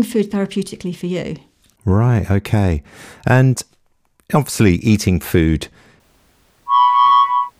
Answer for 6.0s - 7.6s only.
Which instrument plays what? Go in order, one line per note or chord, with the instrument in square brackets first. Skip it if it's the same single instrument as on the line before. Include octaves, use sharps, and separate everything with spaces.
[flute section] B5 C#6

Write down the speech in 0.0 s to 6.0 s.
food therapeutically for you. Right. Okay. And obviously, eating food